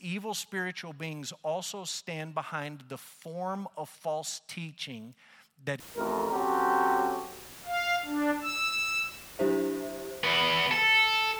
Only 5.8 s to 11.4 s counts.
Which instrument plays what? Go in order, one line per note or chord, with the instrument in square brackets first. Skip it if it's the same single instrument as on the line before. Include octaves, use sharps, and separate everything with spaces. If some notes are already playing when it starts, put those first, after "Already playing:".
[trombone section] A1 F2 A3 A#4
F#3 C4 C#4 F#4 G4 A4
[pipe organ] F5
D4
E6
[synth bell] F#3 D4 E4 G4 C5 E5
[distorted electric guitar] E2 B3
A4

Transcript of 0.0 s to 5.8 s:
evil spiritual beings also stand behind the form of false teaching that